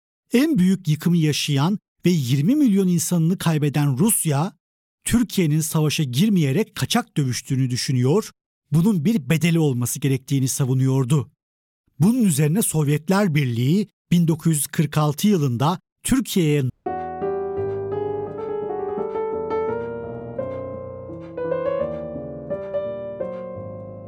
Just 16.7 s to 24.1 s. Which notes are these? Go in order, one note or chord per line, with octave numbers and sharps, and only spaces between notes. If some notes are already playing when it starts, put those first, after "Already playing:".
E2 F#4
G3 G4
G#1 G4
D3 G#4
G3 G#4
A4
G#4
G3
F#4
G4
G#4
G3 A4
A4
E2 A4
A4
A#2 A#4
B1
F#2 C5
F#2
E3
B4
E3
C5
C#5
D#2 D5
C#3
G3 D5
D5
A#2
F#3 C5
G#1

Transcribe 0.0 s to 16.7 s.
En büyük yıkımı yaşayan ve 20 milyon insanını kaybeden Rusya, Türkiye'nin savaşa girmeyerek kaçak dövüştüğünü düşünüyor, bunun bir bedeli olması gerektiğini savunuyordu. Bunun üzerine Sovyetler Birliği 1946 yılında Türkiye'ye